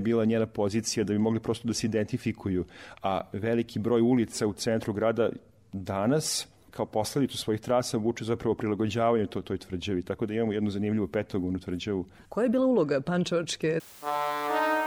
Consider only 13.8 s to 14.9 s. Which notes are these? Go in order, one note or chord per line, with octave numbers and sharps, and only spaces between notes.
D3
D#4